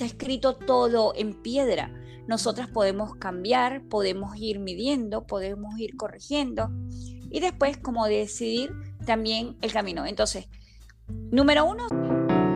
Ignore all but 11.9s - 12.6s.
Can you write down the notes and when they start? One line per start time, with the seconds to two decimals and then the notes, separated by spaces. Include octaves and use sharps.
11.91 C3 E3
12.10 C3 E3
12.29 D3 F#3